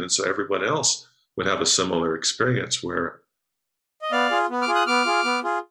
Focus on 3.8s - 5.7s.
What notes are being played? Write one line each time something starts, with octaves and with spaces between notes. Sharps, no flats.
D#5
B3 D5 F5
F4 G#4
B3
D6 F6
F4 G#4
D#6 F#6
B3 D6 F6
F4 G#4
B3
F4 G#4